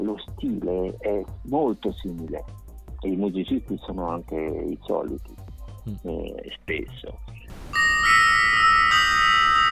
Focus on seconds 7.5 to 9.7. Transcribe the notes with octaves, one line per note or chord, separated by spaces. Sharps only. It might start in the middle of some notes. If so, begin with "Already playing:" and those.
D6 D#6 A#6
E6 F6 B6 C#7 D#7
D#6 E6
D#6 G6 B6 F7 F#7
D#6